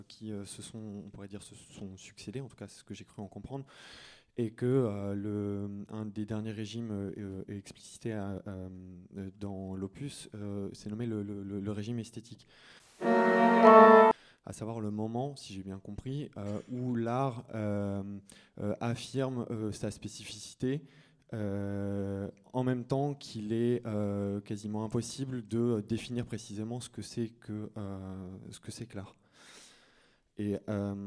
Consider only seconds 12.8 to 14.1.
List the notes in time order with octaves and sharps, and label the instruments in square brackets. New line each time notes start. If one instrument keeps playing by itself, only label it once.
[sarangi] F#3 [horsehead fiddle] A3 A#3
[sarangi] G#3 [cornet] A4 [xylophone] E5 B5 C#6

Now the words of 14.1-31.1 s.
À savoir le moment, si j'ai bien compris, où l'art affirme sa spécificité euh, en même temps qu'il est euh, quasiment impossible de définir précisément ce que c'est que, euh, ce que, c'est que. Et